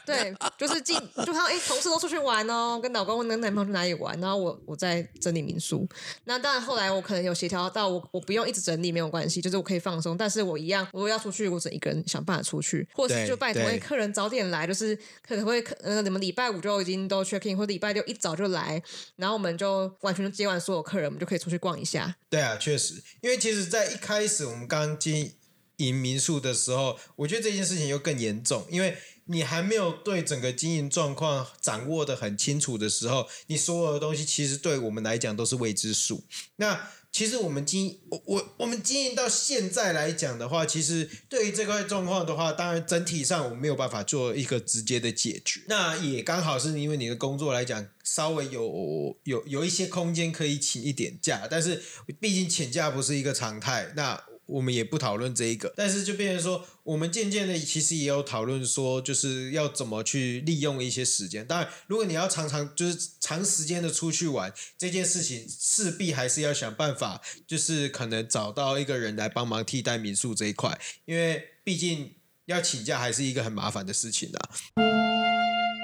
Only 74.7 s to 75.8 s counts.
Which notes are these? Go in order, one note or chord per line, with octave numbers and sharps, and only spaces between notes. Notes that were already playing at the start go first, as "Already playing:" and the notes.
A3 F5